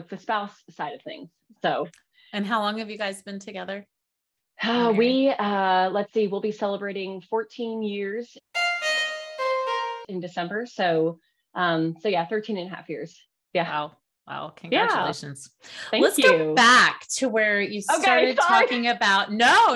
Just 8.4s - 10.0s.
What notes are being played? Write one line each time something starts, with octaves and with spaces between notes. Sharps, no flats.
F5
D#5
C5
A#4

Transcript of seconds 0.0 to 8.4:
with the spouse side of things. So, And how long have you guys been together? uh, we uh, let's see, we'll be celebrating 14 years